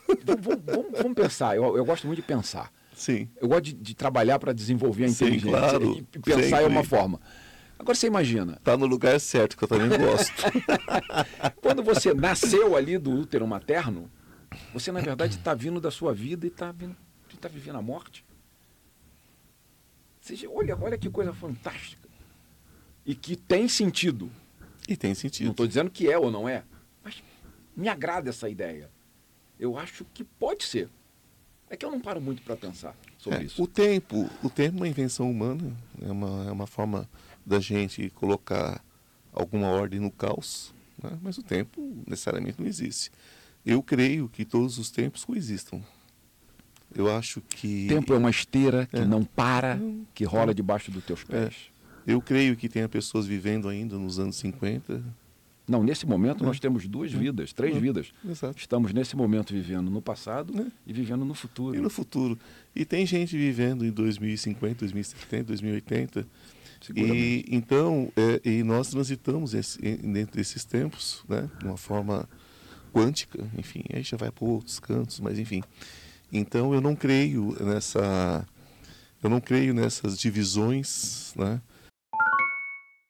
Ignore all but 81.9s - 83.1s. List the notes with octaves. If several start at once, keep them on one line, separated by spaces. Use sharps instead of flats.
A5
F6
F#6
C#6
C#7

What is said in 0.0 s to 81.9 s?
vamos, vamos- vamos- pensar, eu, eu gosto muito de pensar. Sim. Eu gosto de, de trabalhar para desenvolver a Sim, inteligência. claro, E pensar é sempre. uma forma. Agora você imagina, Tá no lugar certo, que eu também gosto. quando você nasceu ali do útero materno, você na verdade está vindo da sua vida e está tá vivendo a morte. Você, olha, olha que coisa fantástica. E que tem sentido. e tem Não sentido. estou dizendo que é ou não é, me agrada essa ideia. Eu acho que pode ser. É que eu não paro muito para pensar sobre É, isso. O tempo, o tempo é uma invenção humana, é uma, é uma forma da gente colocar alguma ordem no caos, né? mas o tempo necessariamente não existe. Eu creio que todos os tempos coexistam. Eu acho que. Tempo é uma esteira que É. não para, que rola debaixo dos teus pés. Eu creio que tenha pessoas vivendo ainda nos anos 50. Não, nesse momento É. nós temos duas vidas, três É. vidas. Exato. Estamos nesse momento vivendo no passado É. e vivendo no futuro. E no futuro. E tem gente vivendo em 2050, 2070, 2080. Seguramente. E então, é, e nós transitamos esse, dentro desses tempos, né, de uma forma quântica, enfim, aí já vai para outros cantos, mas enfim. Então eu não creio nessa, eu não creio nessas divisões, né,